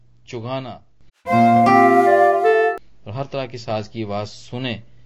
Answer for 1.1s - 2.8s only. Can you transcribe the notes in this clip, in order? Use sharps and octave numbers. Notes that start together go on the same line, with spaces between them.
A#2 C5 F5
C4 F4 G4
D5
A4